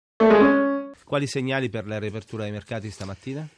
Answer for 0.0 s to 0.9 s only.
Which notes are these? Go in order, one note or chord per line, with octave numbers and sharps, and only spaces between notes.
A3
G#3
C#4